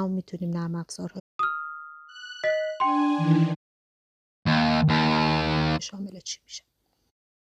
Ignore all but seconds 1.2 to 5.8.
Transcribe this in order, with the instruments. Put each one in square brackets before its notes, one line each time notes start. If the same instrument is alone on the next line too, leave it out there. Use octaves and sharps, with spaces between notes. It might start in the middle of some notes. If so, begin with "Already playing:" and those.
[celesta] D#6 F6
[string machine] F#6
[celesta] D#5 B6
[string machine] D4 G#5 [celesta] G5 C6
[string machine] D#3 E3 D4
[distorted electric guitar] D#2
D#2